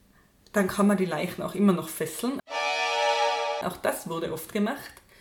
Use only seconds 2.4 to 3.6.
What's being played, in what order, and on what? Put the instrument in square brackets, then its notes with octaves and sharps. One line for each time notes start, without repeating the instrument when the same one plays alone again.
[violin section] A#4 D5 E5 F#5 G#5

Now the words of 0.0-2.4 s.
dann kann man die Leichen auch immer noch fesseln.